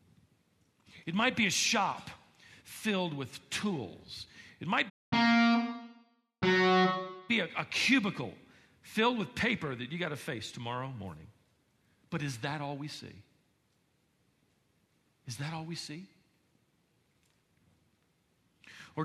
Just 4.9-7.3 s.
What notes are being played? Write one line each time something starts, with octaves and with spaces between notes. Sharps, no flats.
A#3
F#3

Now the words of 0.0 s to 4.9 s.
It might be a shop filled with tools. It might